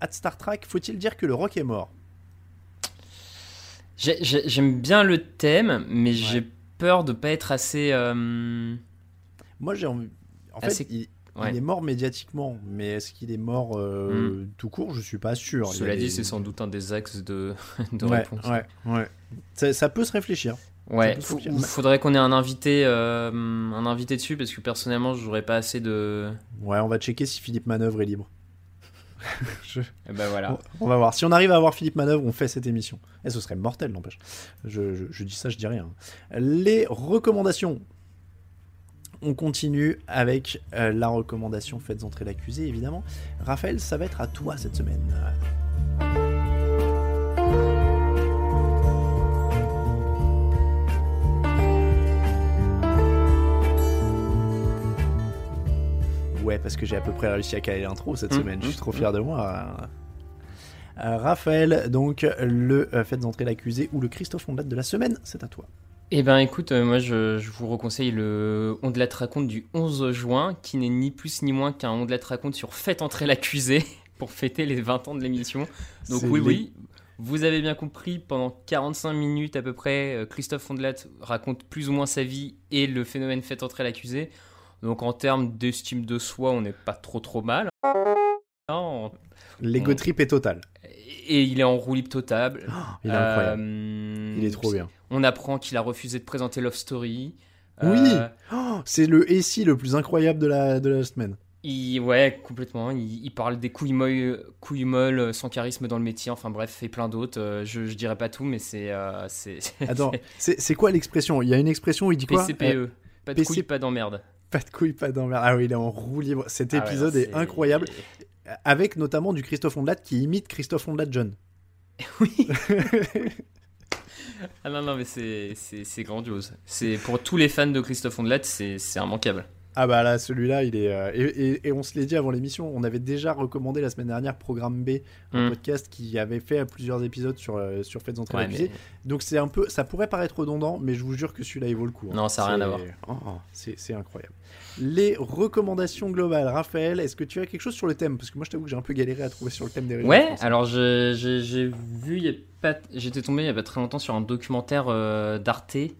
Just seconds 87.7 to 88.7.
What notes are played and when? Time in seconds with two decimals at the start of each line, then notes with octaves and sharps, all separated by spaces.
87.84 C#4
87.94 G3
88.05 G#3
88.15 G#4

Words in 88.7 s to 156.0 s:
Hein, L'ego trip est total. Et il est en roue libre totale. Il est incroyable. Euh, Il est trop bien. On apprend qu'il a refusé de présenter Love Story. Oui. Euh, Oh, c'est le et si le plus incroyable de la, de la semaine. il, ouais, complètement. Il, il parle des couilles molles, couilles molles sans charisme dans le métier. Enfin bref, et plein d'autres. Euh, je, je dirais pas tout, mais c'est. euh, c'est Attends, c'est quoi l'expression? Il y a une expression où il dit quoi? PCPE. Euh, pas de PC couilles, pas d'emmerde. Pas de couilles, pas d'emmerde. Ah oui, il est en roue libre. Cet Ah ouais, épisode est c'est- incroyable. Avec notamment du Christophe Ondelat qui imite Christophe Ondelat jeune. Ah non, non, mais c'est- grandiose. Pour tous les fans de Christophe Ondelat, c'est immanquable. Ah bah là, celui-là, il est... euh, et, et- et on se l'est dit avant l'émission, on avait déjà recommandé la semaine dernière Programme B, un Mm. podcast qui avait fait plusieurs épisodes sur, euh, sur Faites entrer Ouais, l'accusé. mais- Donc c'est un peu... Ça pourrait paraître redondant, mais je vous jure que celui-là, il vaut le coup. hein. Non, ça a rien à voir. Oh, oh, c'est incroyable. Les recommandations globales. Raphaël, est-ce que tu as quelque chose sur le thème? Parce que moi, je t'avoue que j'ai un peu galéré à trouver sur le thème des régions Ouais, alors j'ai j'ai vu, il y a pas, j'étais tombé il y a pas très longtemps sur un documentaire euh, d'Arte